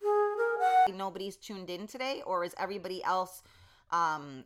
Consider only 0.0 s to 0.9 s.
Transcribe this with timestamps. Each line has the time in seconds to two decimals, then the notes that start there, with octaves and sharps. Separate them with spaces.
0.02 G#4
0.37 A#4
0.59 F#5